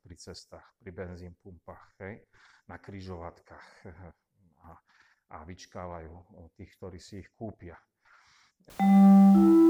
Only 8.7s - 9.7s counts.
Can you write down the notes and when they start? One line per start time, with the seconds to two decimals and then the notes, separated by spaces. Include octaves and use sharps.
8.80 G3
9.35 E4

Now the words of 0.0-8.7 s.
pri cestách, pri benzín pumpách, hej, na kryžovatkách a, a vyčkávajú tých, ktorí si ich kúpia.